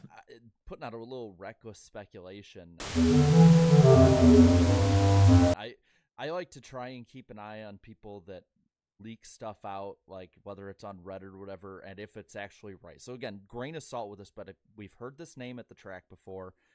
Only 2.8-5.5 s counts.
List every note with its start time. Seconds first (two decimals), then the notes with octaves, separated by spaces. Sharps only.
2.92 E2
3.11 D3
3.31 E3
3.70 D3
3.82 C3
3.96 F2
4.21 E2
4.35 F2
4.48 F2
4.67 G2
5.25 F2